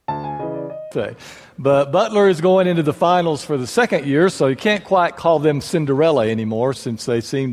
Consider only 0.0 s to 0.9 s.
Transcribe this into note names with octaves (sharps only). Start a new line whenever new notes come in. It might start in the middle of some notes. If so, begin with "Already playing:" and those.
D2 A5
G#5
C#3 E3 D#5
D5
D#5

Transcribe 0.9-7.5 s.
they? But Butler is going into the finals for the second year, so you can't quite call them Cinderella anymore since they seem